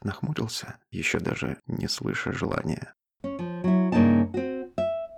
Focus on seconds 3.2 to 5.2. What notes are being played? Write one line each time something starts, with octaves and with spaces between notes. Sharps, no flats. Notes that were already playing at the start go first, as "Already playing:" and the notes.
C#4
F3
F#3 E4
G2 C#3 A#3 C#4 D#4 A5
C4 F#4
E5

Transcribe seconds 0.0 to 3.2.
нахмурился, еще даже не слыша желания.